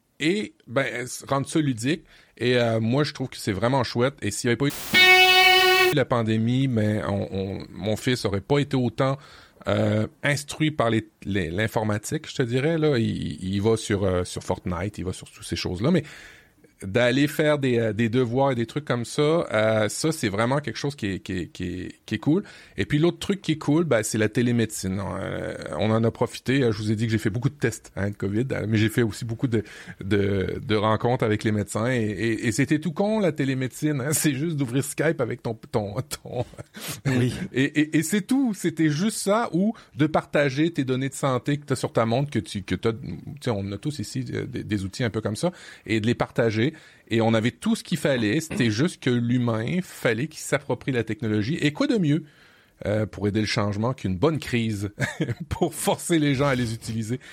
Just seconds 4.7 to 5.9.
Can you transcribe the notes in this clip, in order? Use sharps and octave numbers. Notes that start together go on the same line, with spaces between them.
F#4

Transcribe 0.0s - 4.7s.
et ben rendre ça ludique et euh, moi je trouve que c'est vraiment chouette et s'il n'y avait pas eu